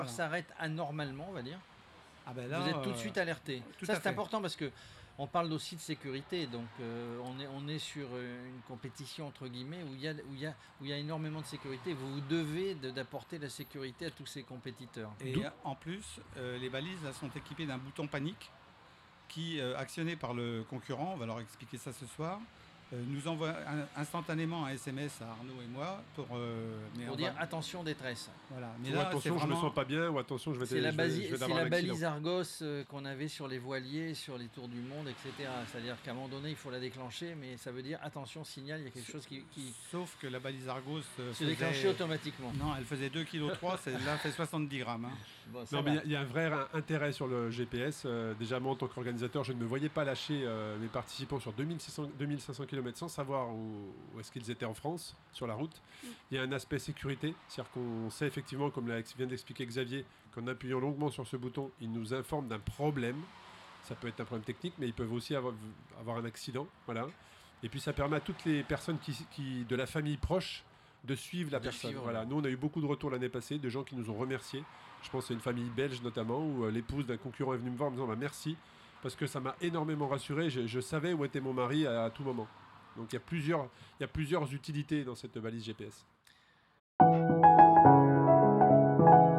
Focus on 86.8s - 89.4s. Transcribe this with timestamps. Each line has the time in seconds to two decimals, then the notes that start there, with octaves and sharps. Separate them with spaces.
87.00 E3 F#5
87.29 E3
87.43 G#5
87.57 E4 G#5
87.76 G#5
87.85 C#3 F#5
88.14 E4
88.27 E5
88.42 G#3
88.61 F#5
88.70 C#3 E5
88.99 E3
89.07 G#5
89.12 F#5